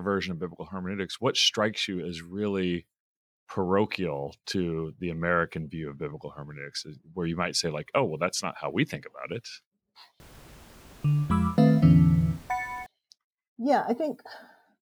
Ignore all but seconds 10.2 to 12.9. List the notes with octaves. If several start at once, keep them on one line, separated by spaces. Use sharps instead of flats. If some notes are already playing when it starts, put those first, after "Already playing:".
D3
F2 F3 G#3 B5 D6 E6
D#3 A3 C4 B4 E5 F5
E2 A2 D3 E3 B3 C#4
F#5 B5 A6 C#7